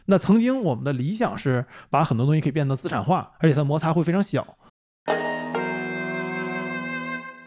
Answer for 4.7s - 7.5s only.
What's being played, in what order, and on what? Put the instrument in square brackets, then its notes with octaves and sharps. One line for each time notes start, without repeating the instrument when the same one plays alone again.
[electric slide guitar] E2 [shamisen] D#3 G#3 D#4 [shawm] A#5
[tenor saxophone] F#3 [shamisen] A#4 [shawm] C5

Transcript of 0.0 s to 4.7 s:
那曾经我们的理想是把很多东西可以变得资产化，而且它摩擦会非常小。